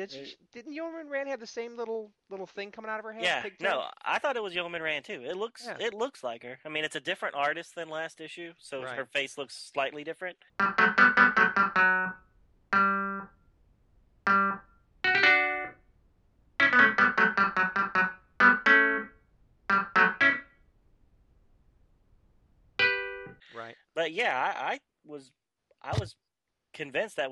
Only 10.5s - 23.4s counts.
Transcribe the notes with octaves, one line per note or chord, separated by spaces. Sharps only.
G3
F#3 A3
G3 B3
G3 B3
F#3 A3
G3
F#3
G3
G3
F#4
G4
D4 F#4
C#4 E4
B3
A3 C#4
G3 B3
F#3 A3
G3
F#3
G3
F#3
G3 B3
A3 C#4
G3
F#3 A3
C#4 E4
G4 B4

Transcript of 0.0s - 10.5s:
did she, didn't Yeoman Rand have the same little little thing coming out of her head? yeah, no, I thought it was Yeoman Rand too. It looks Yeah. it looks like her. I mean, it's a different artist than last issue, so Right. her face looks slightly different.